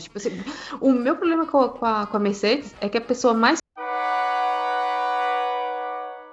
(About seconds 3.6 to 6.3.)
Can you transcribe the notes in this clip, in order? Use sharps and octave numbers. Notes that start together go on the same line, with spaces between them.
D#4 B4 C#5 F#5 D6